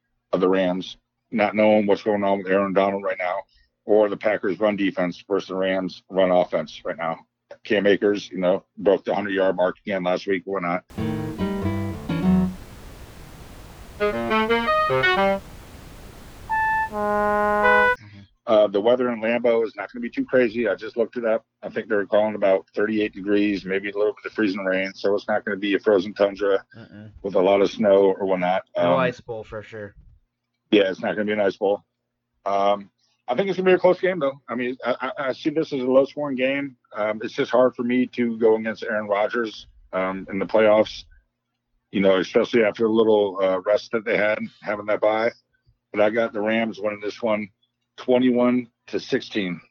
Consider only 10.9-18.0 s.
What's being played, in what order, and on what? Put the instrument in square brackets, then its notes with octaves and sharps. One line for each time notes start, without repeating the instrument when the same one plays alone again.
[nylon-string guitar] A2 D#3
G3 D#4 B4
G2 E4
D2
E3 C#4 D4
E2 F#3
[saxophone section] G#3
A#2
A3
A#3
D#5
C3
F#4
G3
[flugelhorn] A5
G#3
[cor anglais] B4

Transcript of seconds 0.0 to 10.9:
of the Rams. Not knowing what's going on with Aaron Donald right now, or the Packers run defense versus the Rams run offense right now. Cam Akers, you know, broke the 100 yard mark again last week, whatnot.